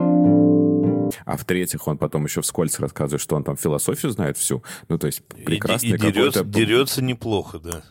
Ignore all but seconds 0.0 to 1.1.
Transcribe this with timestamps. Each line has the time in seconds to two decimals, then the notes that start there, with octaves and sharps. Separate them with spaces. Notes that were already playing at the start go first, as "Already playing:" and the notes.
Already playing: F3 C4 D4 F4
0.24 A2 G3
0.83 A#2 G3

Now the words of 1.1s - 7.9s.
А в-третьих, он потом еще вскользь рассказывает, что он там философию знает всю. Ну, то есть И, прекрасный и дерется, какой-то... дерется неплохо, да.